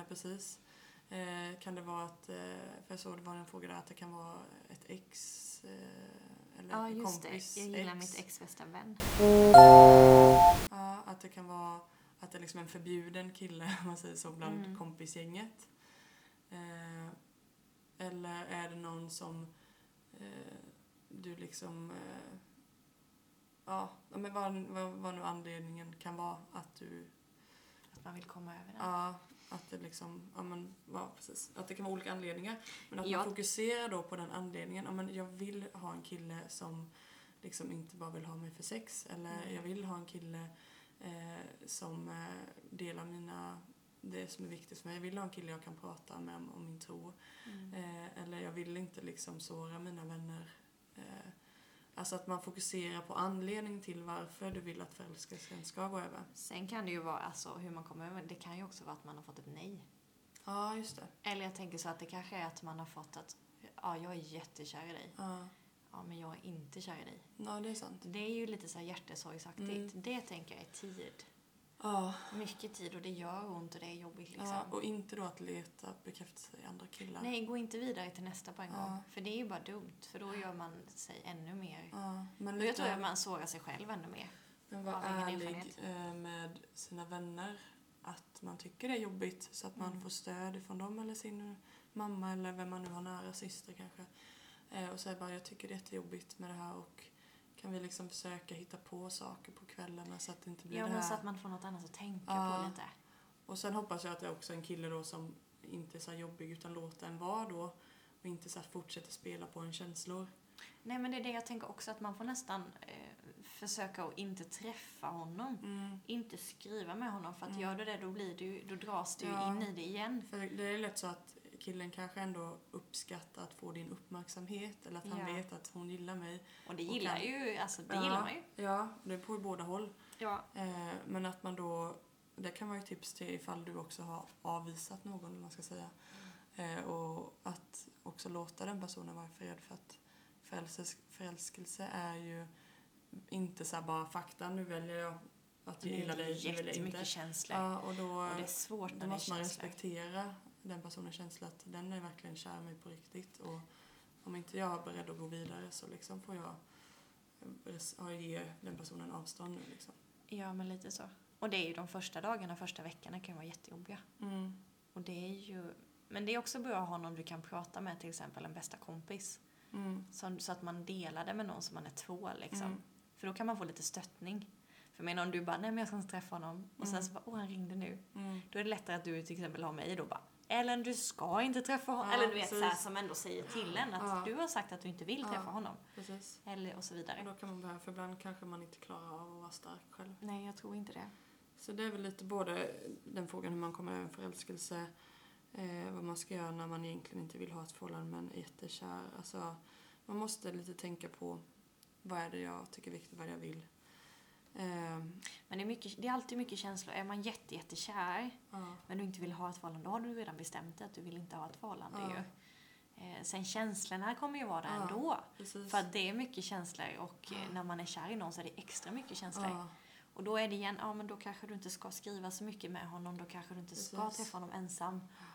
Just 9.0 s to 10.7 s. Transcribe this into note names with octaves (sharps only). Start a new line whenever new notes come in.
G#3
C3 F5 A5